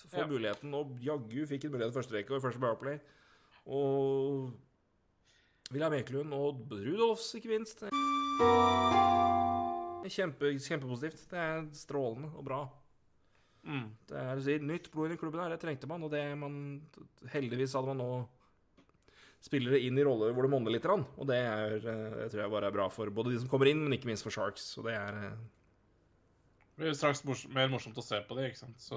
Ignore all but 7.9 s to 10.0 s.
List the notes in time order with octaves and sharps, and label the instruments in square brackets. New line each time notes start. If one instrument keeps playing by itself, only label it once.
[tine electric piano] C#4 [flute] D6
[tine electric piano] F#2 B3 B5 [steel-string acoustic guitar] E4 F#4 A#4
[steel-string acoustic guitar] F4 [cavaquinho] G4 G#4 G#5